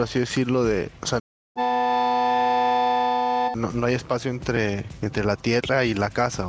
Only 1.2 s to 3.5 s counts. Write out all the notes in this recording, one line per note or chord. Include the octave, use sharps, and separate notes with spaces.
B3 A5